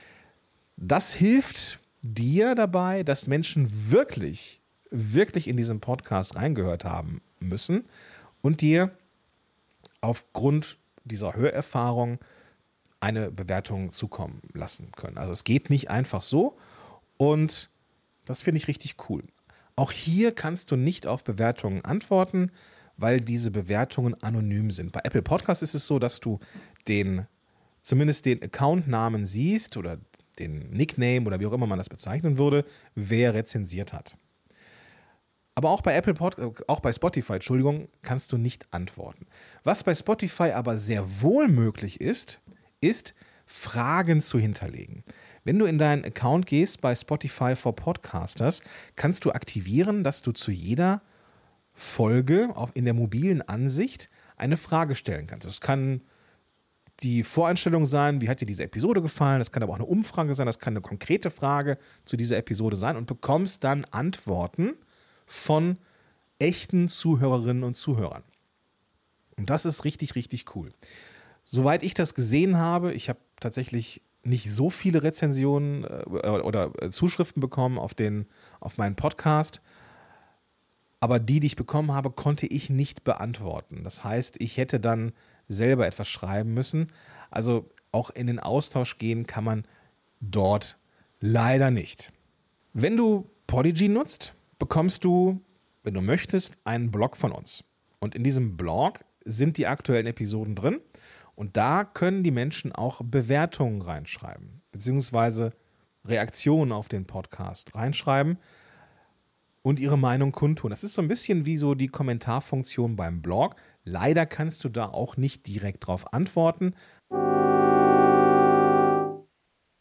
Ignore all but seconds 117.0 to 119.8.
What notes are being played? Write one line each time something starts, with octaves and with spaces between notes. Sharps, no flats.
G#2 D#3 C4 D4 F#4 G4